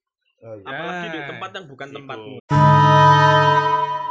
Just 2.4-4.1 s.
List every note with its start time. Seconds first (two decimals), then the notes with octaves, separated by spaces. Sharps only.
2.51 G#2 D3 D#4 A4 D#5 B5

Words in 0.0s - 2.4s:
Oh, iya. Apalagi di Ah, tempat yang bukan iku, tempatmu.